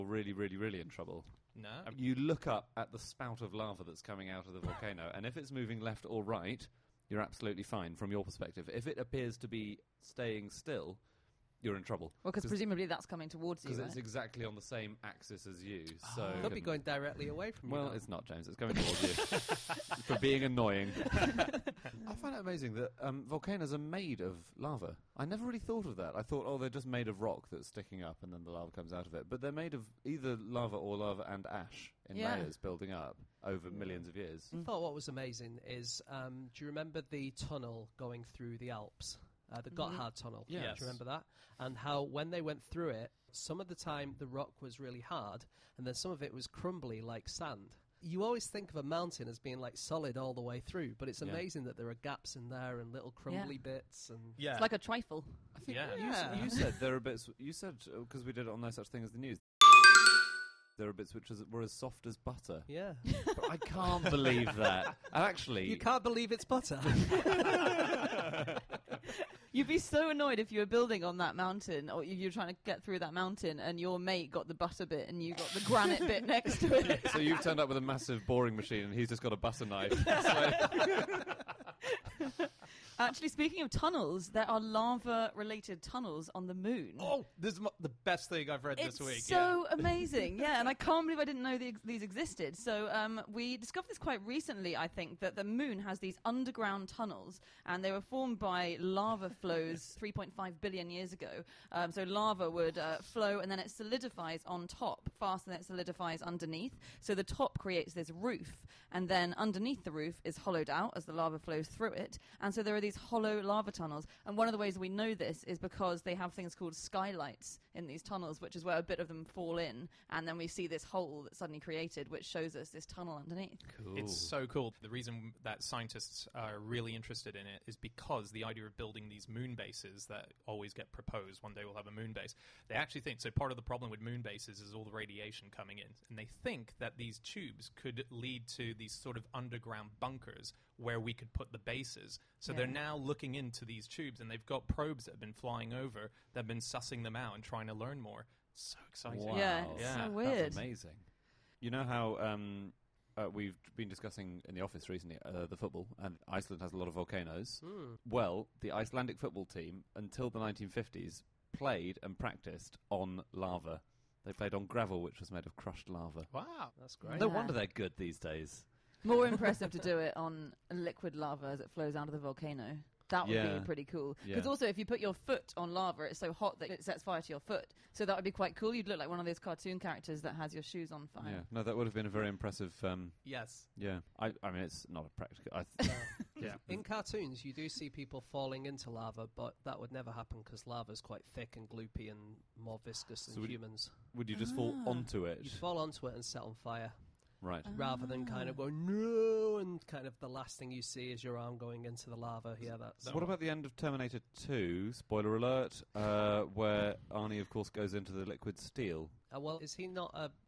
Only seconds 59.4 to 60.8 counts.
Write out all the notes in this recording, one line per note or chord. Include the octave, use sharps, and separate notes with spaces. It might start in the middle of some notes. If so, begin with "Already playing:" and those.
D6
D#7
G6
F6
F#6